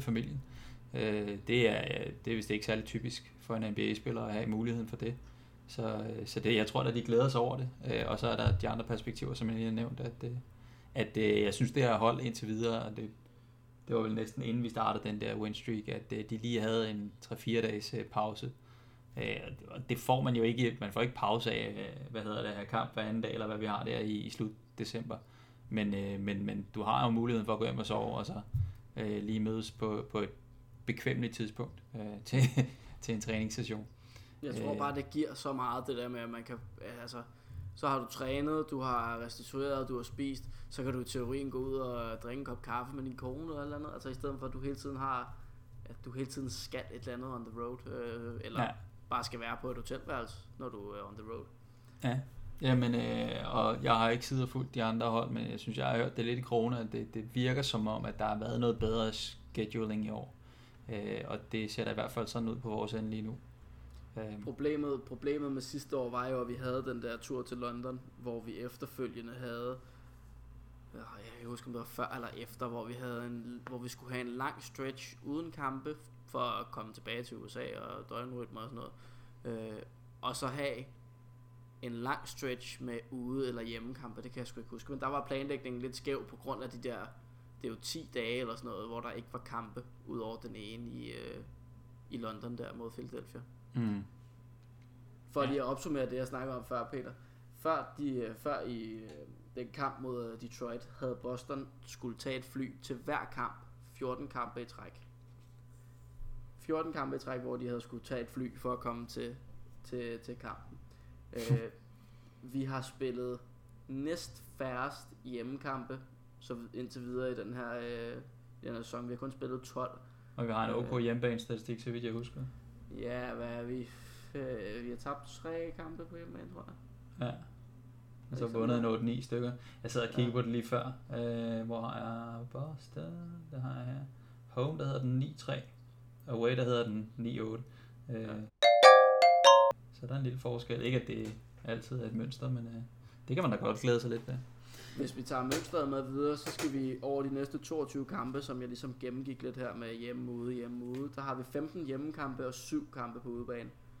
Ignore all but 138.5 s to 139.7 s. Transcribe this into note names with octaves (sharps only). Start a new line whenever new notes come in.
D5 F5
C5 D#5 F#5 G5 D6 G#6
F5
C#5 A#5 C6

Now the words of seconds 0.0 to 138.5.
familien. Øh, det, er, det er vist ikke særlig typisk for en NBA-spiller at have muligheden for det. Så, øh, så det, jeg tror at de glæder sig over det. Øh, og så er der de andre perspektiver, som jeg lige har nævnt, at, at jeg synes, det har hold indtil videre, og det, det var vel næsten inden vi startede den der win streak, at de lige havde en 3-4 dages pause. Og det får man jo ikke, man får ikke pause af, hvad hedder det her kamp hver anden dag, eller hvad vi har der i, i slut december. Men, men, men du har jo muligheden for at gå hjem og sove, og så lige mødes på, på et bekvemmeligt tidspunkt til, til en træningssession. Jeg tror øh. bare, det giver så meget det der med, at man kan, altså, så har du trænet, du har restitueret, du har spist, så kan du i teorien gå ud og drikke en kop kaffe med din kone eller andet, altså i stedet for at du hele tiden har, at du hele tiden skal et eller andet on the road, øh, eller ja. bare skal være på et hotelværelse, når du er on the road. Ja, Jamen, øh, og jeg har ikke siddet og fulgt de andre hold, men jeg synes, jeg har hørt det lidt i krone, at det, det virker som om, at der har været noget bedre scheduling i år. Øh, og det ser da i hvert fald sådan ud på vores ende lige nu. Øh. Problemet, problemet med sidste år var jo, at vi havde den der tur til London, hvor vi efterfølgende havde øh, jeg kan huske, om det var før eller efter, hvor vi, havde en, hvor vi skulle have en lang stretch uden kampe, for at komme tilbage til USA og døgnrytme og sådan noget. Øh, og så have en lang stretch med ude- eller hjemmekampe, det kan jeg sgu ikke huske. Men der var planlægningen lidt skæv på grund af de der, det er jo 10 dage eller sådan noget, hvor der ikke var kampe, udover den ene i, øh, i London der mod Philadelphia. Mm. For ja. lige at opsummere det, jeg snakkede om før, Peter. Før, de, øh, før i øh, den kamp mod øh, Detroit, havde Boston skulle tage et fly til hver kamp. 14 kampe i træk. 14 kampe i træk, hvor de havde skulle tage et fly for at komme til, til, til kampen. øh, vi har spillet næst færrest hjemmekampe så indtil videre i den her, øh, den her sæson. Vi har kun spillet 12. Og vi har en OK hjemmebane statistik, så vidt jeg husker. Ja, hvad er vi? Øh, vi har tabt tre kampe på hjemmebane, tror jeg. Ja. Og så vundet en 8-9 stykker. Jeg sad og kiggede ja. på det lige før. Øh, hvor jeg Boston? Det har jeg her. Home, der hedder den 9-3. Away, der hedder den 9-8. Øh, ja.